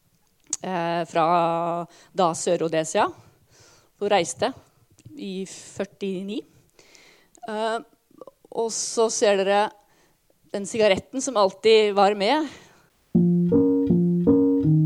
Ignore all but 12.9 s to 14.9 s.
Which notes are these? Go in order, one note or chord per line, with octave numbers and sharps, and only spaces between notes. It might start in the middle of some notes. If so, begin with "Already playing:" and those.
F3
C#4 A#4
F3
C#4 A#4
D#3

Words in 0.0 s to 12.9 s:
eh, fra da Sør-Odesia. Hun reiste i 49. Eh, og så ser dere den sigaretten som alltid var med